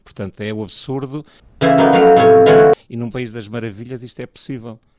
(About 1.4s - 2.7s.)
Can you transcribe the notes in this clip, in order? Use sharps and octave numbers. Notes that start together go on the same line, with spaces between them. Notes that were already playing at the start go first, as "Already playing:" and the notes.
C#3 E3 E4 C5 E5
F#3 A#3 B3 D#4
F3 F#3 A3 B4 F5
A2 C3 C4 F4 C#5
D3 E3 G#3 F4 C#5 F#5
F#4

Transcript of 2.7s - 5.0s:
e num país das maravilhas isto é possível.